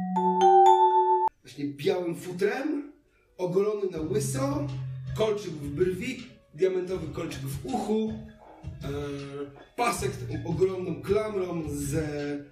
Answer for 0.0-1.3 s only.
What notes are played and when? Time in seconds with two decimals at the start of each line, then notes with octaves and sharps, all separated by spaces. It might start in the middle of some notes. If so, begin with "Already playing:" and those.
Already playing: F#3
0.16 F#4 A5
0.41 F#4 G5
0.66 F#4 A5
0.91 F#4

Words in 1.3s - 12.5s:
właśnie białym futrem, ogolony na łyso, kolczyk w brwi, diamentowy kolczyk w uchu, e, pasek taką ogromną klamrą z